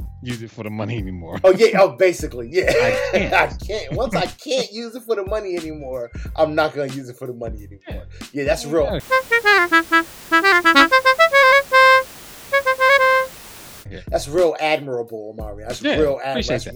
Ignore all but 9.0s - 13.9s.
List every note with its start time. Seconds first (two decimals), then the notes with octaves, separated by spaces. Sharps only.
9.11 C5
9.32 A#4
9.45 G#4
9.53 G4
9.58 F4
9.72 E4
9.92 E4
10.32 E4
10.43 G4
10.52 F4
10.65 E4
10.75 C#4
10.79 E4
10.92 C5
11.06 C5
11.19 E5
11.33 C#5
11.43 C5
11.52 C#5
11.73 C5
12.53 C#5
12.66 C5
12.80 C5
12.89 C#5
12.99 C5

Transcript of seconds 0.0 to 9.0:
use it for the money anymore. Oh yeah, oh basically, yeah. I can't. I can't. Once I can't use it for the money anymore, I'm not gonna use it for the money anymore. Yeah, that's real.